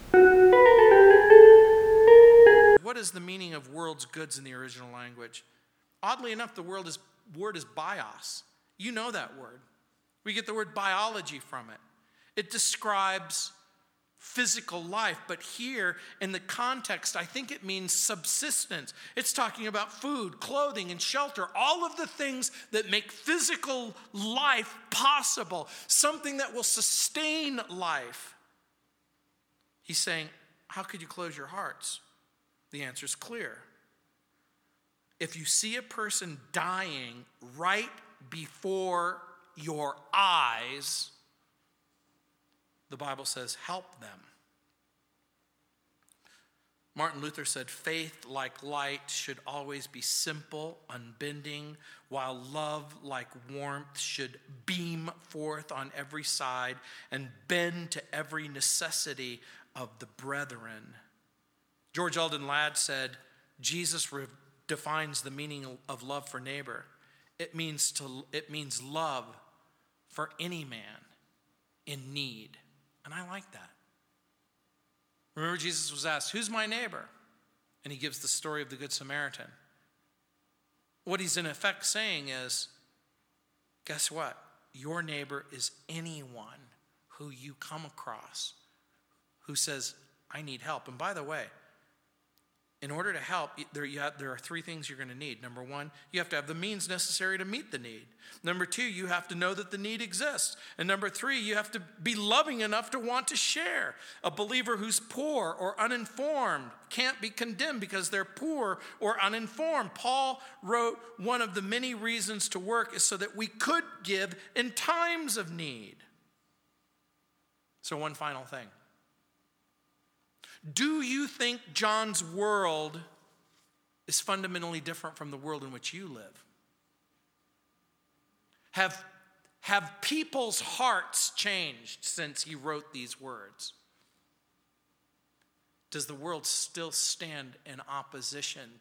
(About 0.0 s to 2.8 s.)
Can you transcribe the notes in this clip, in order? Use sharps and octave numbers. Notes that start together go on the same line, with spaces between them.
F#4
B4
A#4
A4
G4
G#4
A4
A#4
G#4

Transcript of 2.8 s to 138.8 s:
what is the meaning of world's goods in the original language? Oddly enough, the word is, word is bios. You know that word. We get the word biology from it. It describes physical life, but here in the context, I think it means subsistence. It's talking about food, clothing, and shelter, all of the things that make physical life possible, something that will sustain life. He's saying, how could you close your hearts? The answer is clear. If you see a person dying right before your eyes, the Bible says, help them. Martin Luther said, faith like light should always be simple, unbending, while love like warmth should beam forth on every side and bend to every necessity of the brethren. George Eldon Ladd said, Jesus re- defines the meaning of love for neighbor. It means, to, it means love for any man in need. And I like that. Remember, Jesus was asked, Who's my neighbor? And he gives the story of the Good Samaritan. What he's in effect saying is, Guess what? Your neighbor is anyone who you come across who says, I need help. And by the way, in order to help, there, have, there are three things you're going to need. Number one, you have to have the means necessary to meet the need. Number two, you have to know that the need exists. And number three, you have to be loving enough to want to share. A believer who's poor or uninformed can't be condemned because they're poor or uninformed. Paul wrote one of the many reasons to work is so that we could give in times of need. So, one final thing. Do you think John's world is fundamentally different from the world in which you live? Have, have people's hearts changed since he wrote these words? Does the world still stand in opposition